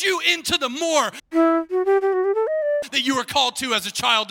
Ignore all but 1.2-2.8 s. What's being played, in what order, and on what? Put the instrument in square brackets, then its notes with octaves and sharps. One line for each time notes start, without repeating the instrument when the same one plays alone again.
[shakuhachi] E4
F#4
G4
G4
F#4
G4
A4
D#5
D5